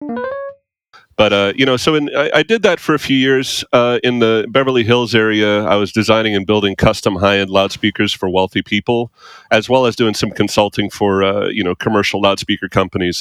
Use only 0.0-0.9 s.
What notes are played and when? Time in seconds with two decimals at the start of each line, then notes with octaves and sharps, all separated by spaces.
0.02 D4
0.09 A#3
0.17 B4
0.24 C5
0.31 C#5